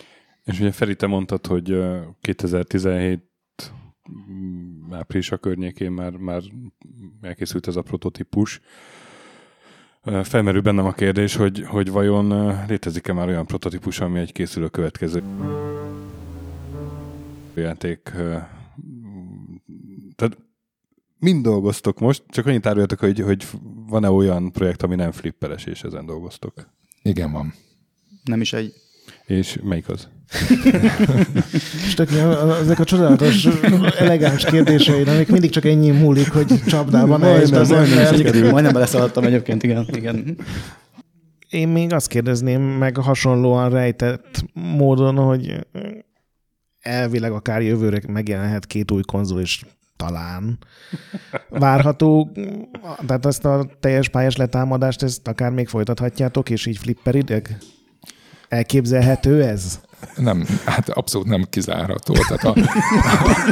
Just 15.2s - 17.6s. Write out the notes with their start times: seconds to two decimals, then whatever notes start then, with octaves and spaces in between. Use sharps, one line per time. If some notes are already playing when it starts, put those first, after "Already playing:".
Already playing: G2
15.37 D3
16.05 E2 C#3
16.73 D3